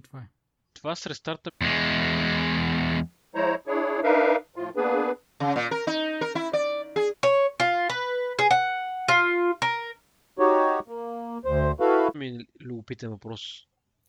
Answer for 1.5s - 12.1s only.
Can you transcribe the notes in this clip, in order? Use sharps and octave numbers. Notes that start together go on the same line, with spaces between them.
E2 G#3
F3 G#3 E4 C5 C#5 A#5
D4 E4 G#4 C#5
D4 D#4 A#4 B4 E5 F5
A2 F3 F4
A#3 B3 D4 G#4 B4
C#3
A#2
A#4
D#4
A#4
E4
D5
G#4
C#5
F4
B4
G#4
F#5
F4
A#4
D#4 F#4 G4 C#5
A#3
D2 C5
E4 F#4 A4 B4 F5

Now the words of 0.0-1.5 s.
това е. Това с рестарта